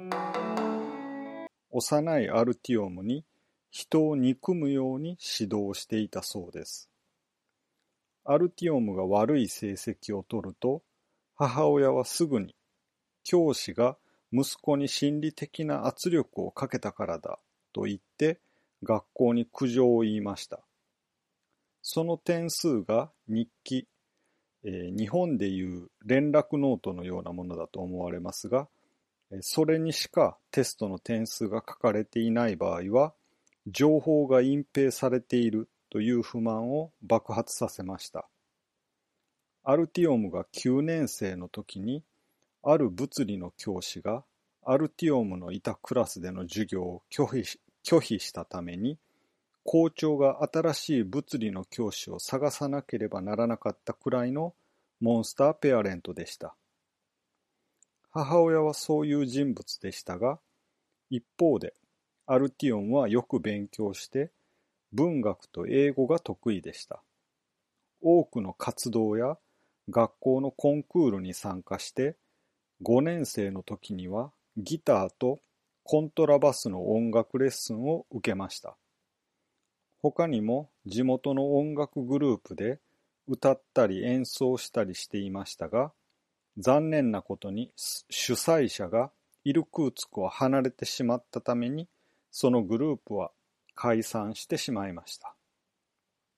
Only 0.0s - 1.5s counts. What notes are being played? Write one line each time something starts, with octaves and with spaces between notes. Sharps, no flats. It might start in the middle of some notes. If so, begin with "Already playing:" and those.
Already playing: F#3
E3
E3 A3
D3
C#4
E4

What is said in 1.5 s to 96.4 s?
幼いアルティオムに人を憎むように指導していたそうです。アルティオムが悪い成績を取ると、母親はすぐに、教師が息子に心理的な圧力をかけたからだと言って、学校に苦情を言いました。その点数が日記、えー日本でいう連絡ノートのようなものだと思われますが、それにしかテストの点数が書かれていない場合は、情報が隠蔽されているという不満を爆発させました。アルティオムが9年生の時に、ある物理の教師がアルティオムのいたクラスでの授業を拒否し拒否したために、校長が新しい物理の教師を探さなければならなかったくらいのモンスターペアレントでした。母親はそういう人物でしたが、一方で、アルティオンはよく勉強して、文学と英語が得意でした。多くの活動や学校のコンクールに参加して、5年生の時にはギターと コントラバスの音楽レッスンを受けました。他にも地元の音楽グループで歌ったり演奏したりしていましたが、残念なことに主催者がイルクーツクを離れてしまったために、そのグループは解散してしまいました。